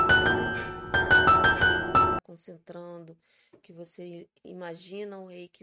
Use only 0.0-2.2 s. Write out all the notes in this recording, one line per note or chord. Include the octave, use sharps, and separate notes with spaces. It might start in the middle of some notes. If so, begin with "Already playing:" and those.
Already playing: E6
F#6
G6
G6
F#6
E6
G6
F#6
E6